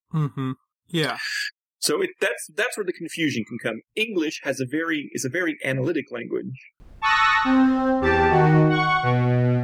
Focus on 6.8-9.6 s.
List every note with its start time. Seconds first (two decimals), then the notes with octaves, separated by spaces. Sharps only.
7.02 A5 C#6 D#6 E6 F#6 A#6
7.45 C4
8.01 E2 G4 A5
8.30 D#3 F#4
8.69 F#5 C#6
9.03 B2